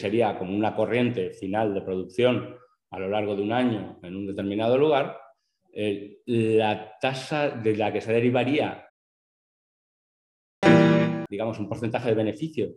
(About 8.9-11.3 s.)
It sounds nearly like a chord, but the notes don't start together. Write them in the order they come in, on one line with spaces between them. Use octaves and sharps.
G3 E3 A#2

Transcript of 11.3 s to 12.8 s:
digamos, un porcentaje de beneficio